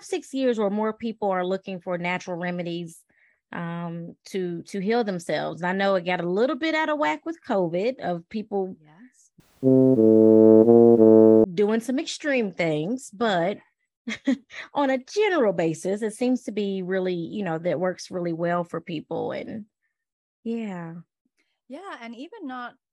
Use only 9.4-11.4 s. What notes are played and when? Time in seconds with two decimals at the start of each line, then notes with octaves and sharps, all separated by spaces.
9.64 C3
9.96 A2
10.64 A#2
10.98 A2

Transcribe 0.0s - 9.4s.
six years where more people are looking for natural remedies um, to to heal themselves. I know it got a little bit out of whack with COVID of people yes.